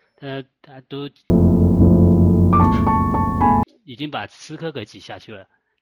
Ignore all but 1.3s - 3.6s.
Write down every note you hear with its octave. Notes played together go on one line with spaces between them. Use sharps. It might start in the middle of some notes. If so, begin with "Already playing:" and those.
Already playing: F#1 F2 F3 A3
F#1 F2 F3 A3
D6
C#2 B2 A3 A5 C#6
A5 C#6
A5 C#6
B2 A3 G#5 B5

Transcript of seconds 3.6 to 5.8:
已经把思科给挤下去了，